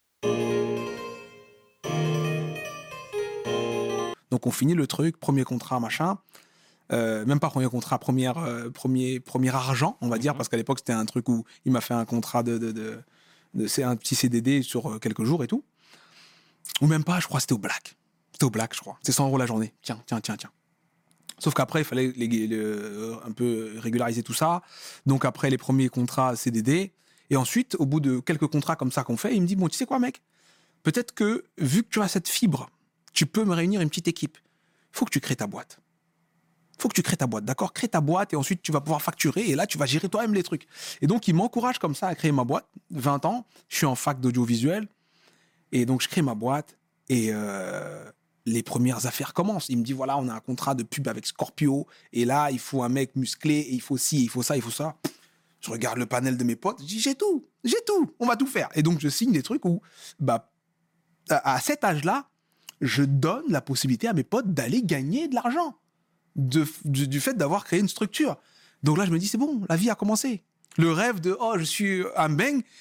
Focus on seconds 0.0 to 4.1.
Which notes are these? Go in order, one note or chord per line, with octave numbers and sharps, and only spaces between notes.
A#1 A#2 G#3 D4
G#4
A#4
C5
A#4
C5
F2 C3 D#3 A#3 D5
A#4
C5
D5
D#5
D#5
D5
C5
G#4
A#4
A#2 G#3 C4 A#4
G#4
G4
F4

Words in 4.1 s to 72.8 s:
Donc on finit le truc, premier contrat machin. Euh, même pas premier contrat, première, euh, premier, premier argent, on va dire, parce qu'à l'époque c'était un truc où il m'a fait un contrat de, de, de, de- c'est un petit CDD sur euh, quelques jours et tout. Ou même pas, je crois c'était au black. C'était au black, je crois. C'est 100 euros la journée. Tiens, tiens, tiens, tiens. Sauf qu'après, il fallait les, les- euh, un peu régulariser tout ça. Donc après les premiers contrats CDD. Et ensuite, au bout de quelques contrats comme ça qu'on fait, il me dit, bon, tu sais quoi, mec? Peut-être que, vu que tu as cette fibre, tu peux me réunir une petite équipe. faut que tu crées ta boîte faut que tu crées ta boîte, d'accord? Crée ta boîte et ensuite tu vas pouvoir facturer et là tu vas gérer toi-même les trucs. Et donc il m'encourage comme ça à créer ma boîte. 20 ans, je suis en fac d'audiovisuel et donc je crée ma boîte et euh, les premières affaires commencent. Il me dit voilà, on a un contrat de pub avec Scorpio et là il faut un mec musclé et il faut ci, il faut ça, il faut ça. Je regarde le panel de mes potes, je dis j'ai tout, j'ai tout, on va tout faire. Et donc je signe des trucs où bah à à cet âge-là, je donne la possibilité à mes potes d'aller gagner de l'argent du, fait d'avoir créé une structure. Donc là, je me dis, c'est bon, la vie a commencé. Le rêve de, oh, je suis un bang,